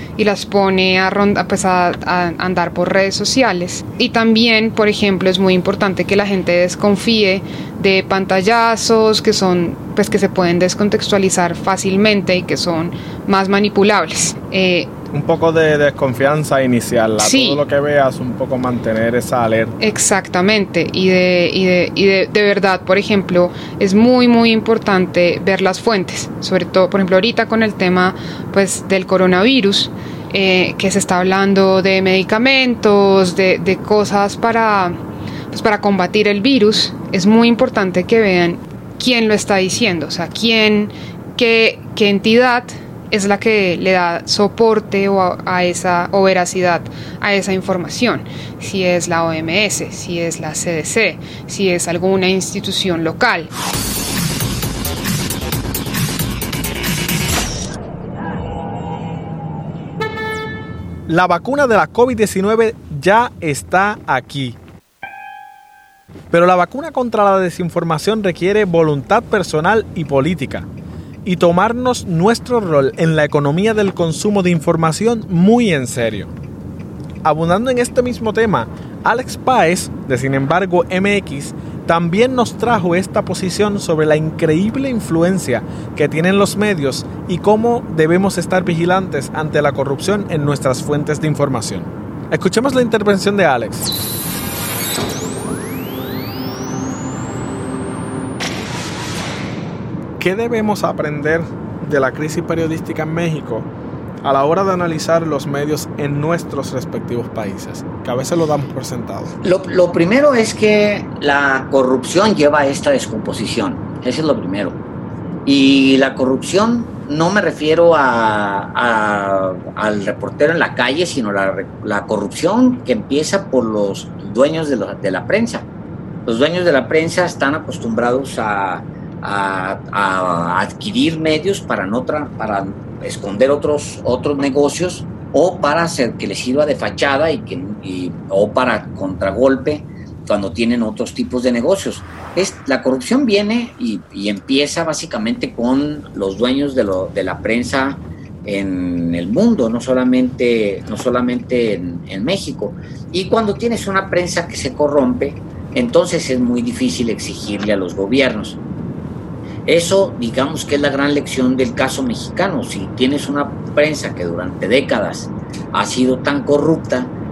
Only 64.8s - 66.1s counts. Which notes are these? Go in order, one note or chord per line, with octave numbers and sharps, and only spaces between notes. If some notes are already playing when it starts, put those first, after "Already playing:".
G5 G#5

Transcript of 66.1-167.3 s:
pero la vacuna contra la desinformación requiere voluntad personal y política y tomarnos nuestro rol en la economía del consumo de información muy en serio. Abundando en este mismo tema, Alex Páez, de Sin embargo MX, también nos trajo esta posición sobre la increíble influencia que tienen los medios y cómo debemos estar vigilantes ante la corrupción en nuestras fuentes de información. Escuchemos la intervención de Alex. ¿Qué debemos aprender de la crisis periodística en México a la hora de analizar los medios en nuestros respectivos países? Que a veces lo damos por sentado. Lo, lo primero es que la corrupción lleva a esta descomposición. Eso es lo primero. Y la corrupción no me refiero a, a, al reportero en la calle, sino la, la corrupción que empieza por los dueños de, lo, de, la prensa. Los dueños de la prensa están acostumbrados a, a adquirir medios para, no para esconder otros, otros negocios o para hacer que les sirva de fachada y que, o para contragolpe cuando tienen otros tipos de negocios. Es, la corrupción viene y, empieza básicamente con los dueños de, la prensa en el mundo, no solamente, no solamente en, en, México. Y cuando tienes una prensa que se corrompe, entonces es muy difícil exigirle a los gobiernos. Eso, digamos que es la gran lección del caso mexicano. Si tienes una prensa que durante décadas ha sido tan corrupta,